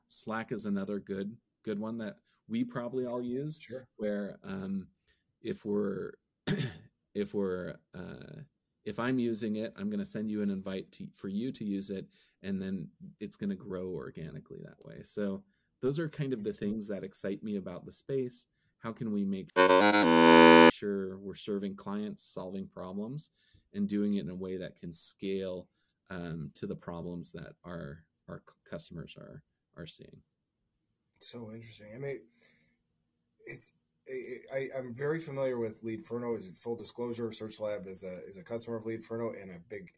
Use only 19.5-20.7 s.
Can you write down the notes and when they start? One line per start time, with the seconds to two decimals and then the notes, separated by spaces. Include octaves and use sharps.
19.57 F#2
19.68 F#2
19.81 G#2
19.92 G#2
20.04 E2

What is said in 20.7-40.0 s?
sure we're serving clients, solving problems, and doing it in a way that can scale um, to the problems that our our customers are are seeing. So interesting. I mean, it's I, am very familiar with Leadferno. Is full disclosure, Search Lab is a is a customer of Leadferno and a big